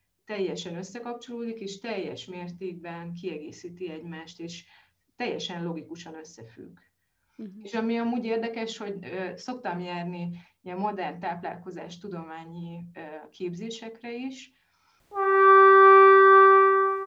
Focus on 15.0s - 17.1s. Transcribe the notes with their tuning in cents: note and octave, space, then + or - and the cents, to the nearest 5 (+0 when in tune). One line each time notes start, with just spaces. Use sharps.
G4 -15